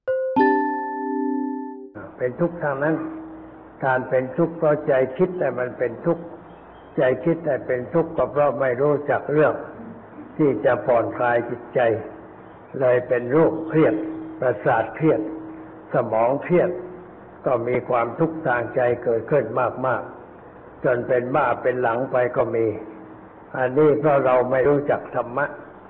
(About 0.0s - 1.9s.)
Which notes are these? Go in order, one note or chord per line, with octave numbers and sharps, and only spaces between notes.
C5
C4 D4 G4 A5 A6